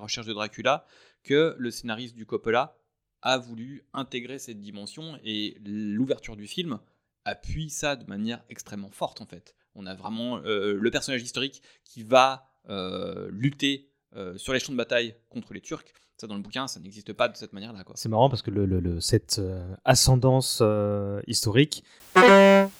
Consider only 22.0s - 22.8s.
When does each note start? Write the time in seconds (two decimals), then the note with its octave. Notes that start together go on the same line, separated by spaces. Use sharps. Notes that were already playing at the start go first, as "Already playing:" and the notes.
22.16 F#3
22.22 B3
22.27 G3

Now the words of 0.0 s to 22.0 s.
recherche de Dracula, que le scénariste du Coppola a voulu intégrer cette dimension et l'ouverture du film appuie ça de manière extrêmement forte en fait. On a vraiment le personnage historique qui va lutter sur les champs de bataille contre les Turcs dans le bouquin, ça n'existe pas de cette manière-là. C'est marrant parce que le, cette euh, ascendance euh, historique,